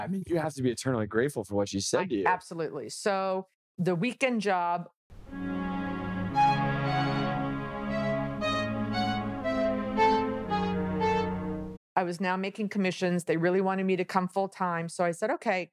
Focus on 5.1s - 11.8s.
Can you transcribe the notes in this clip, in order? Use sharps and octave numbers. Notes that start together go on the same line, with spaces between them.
G#2 F#3 C#4
C#3 E3 G#3 C#4 G#5
F#5
C#3 G#3 C#4
E5
A2 G#3 C#4 D#5
F#5
A2 G#3 C4 E5
A4
F#2 D#3 F#3 G#4
A4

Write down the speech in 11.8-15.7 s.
I was now making commissions. They really wanted me to come full time. So I said, okay.